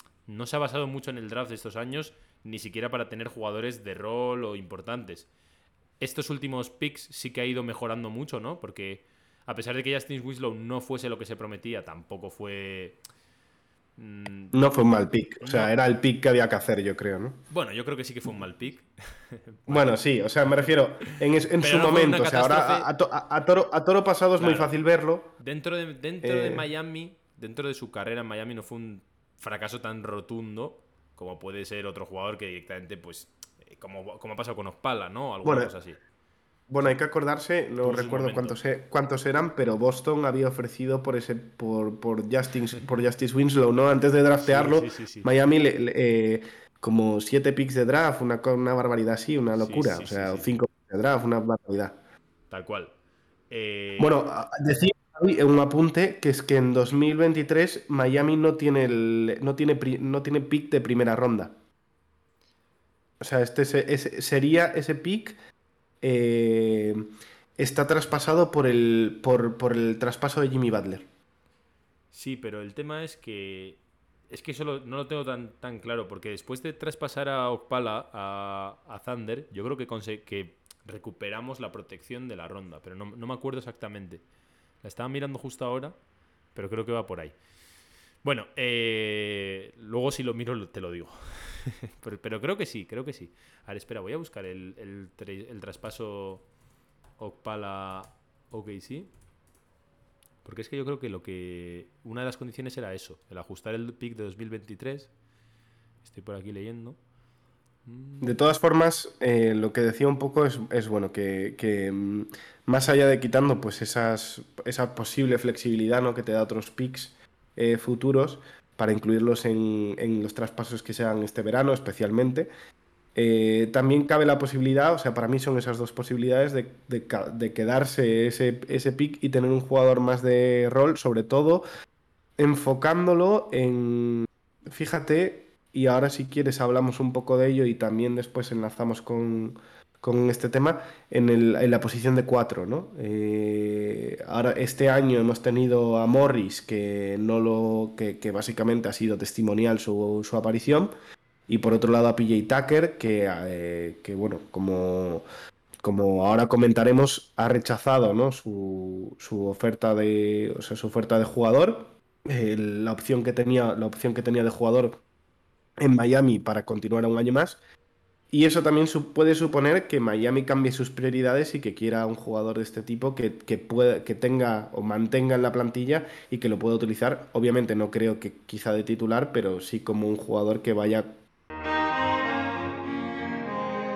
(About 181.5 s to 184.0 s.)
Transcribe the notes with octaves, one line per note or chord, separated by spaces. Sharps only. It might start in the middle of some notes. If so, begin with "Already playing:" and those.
Already playing: D#2 D#3
D#4 G4
G2 D#3 C4 D#4
A#3 C#4
F2 C#3 F3
A#3 C#4
F2 C3 D#3 A#3
G#3 C4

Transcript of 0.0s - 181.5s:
no se ha basado mucho en el draft de estos años, ni siquiera para tener jugadores de rol o importantes. estos últimos picks sí que ha ido mejorando mucho, ¿no? Porque a pesar de que Justin Winslow no fuese lo que se prometía, tampoco fue. Mm, no fue un mal pick. O sea, era el pick que había que hacer, yo creo, ¿no? Bueno, yo creo que sí que fue un mal pick. bueno, sí, o sea, me refiero en, su momento. O sea, ahora a, toro, a toro pasado es muy fácil verlo. Dentro, de, dentro de eh, Miami, dentro de su carrera en Miami, no fue un fracaso tan rotundo como puede ser otro jugador que directamente, pues, eh, como, como ha pasado con Ospala, ¿no? Alguna cosa así. Bueno, hay que acordarse, no recuerdo cuántos, cuántos eran, pero Boston había ofrecido por ese por, por, Justice, por Justice Winslow, ¿no? Antes de draftearlo, Miami le, eh, como siete picks de draft, una, una barbaridad así, una locura. o sea, cinco picks de draft, una barbaridad. Tal cual. Eh, bueno, decir un apunte que es que en 2023 Miami no tiene el, no tiene no tiene pick de primera ronda. O sea, este sería ese pick eh, está traspasado por el, por, el traspaso de Jimmy Butler. Sí, pero el tema es que. Es que eso no lo tengo tan, tan claro, porque después de traspasar a Okpala a, Thunder, yo creo que, que recuperamos la protección de la ronda, pero no, me acuerdo exactamente. La estaba mirando justo ahora, pero creo que va por ahí. Bueno, eh, luego si lo miro te lo digo. pero, creo que sí, creo que sí. A ver, espera, voy a buscar el, el, traspaso Okpala OKC. Porque es que yo creo que lo que. Una de las condiciones era eso, el ajustar el pick de 2023. Estoy por aquí leyendo. Mm. De todas formas, eh, lo que decía un poco es, bueno, que, mm, más allá de quitando pues esas, esa posible flexibilidad ¿no? que te da otros picks eh, futuros, para incluirlos en, los traspasos que sean este verano especialmente. Eh, también cabe la posibilidad, o sea, para mí son esas dos posibilidades de, quedarse ese, ese pick y tener un jugador más de rol, sobre todo enfocándolo en, fíjate, y ahora si quieres hablamos un poco de ello y también después enlazamos con, con este tema en, la posición de cuatro, ¿no? Eh, ahora, este año hemos tenido a Morris, que no lo. que, básicamente ha sido testimonial su, aparición. Y por otro lado a PJ Tucker, que, eh, que bueno, como, como ahora comentaremos, ha rechazado ¿no? su, su oferta de. O sea, su oferta de jugador. La opción que tenía. La opción que tenía de jugador en Miami para continuar un año más y eso también puede suponer que Miami cambie sus prioridades y que quiera un jugador de este tipo que, pueda, que tenga o mantenga en la plantilla y que lo pueda utilizar. Obviamente no creo que quizá de titular, pero sí como un jugador que vaya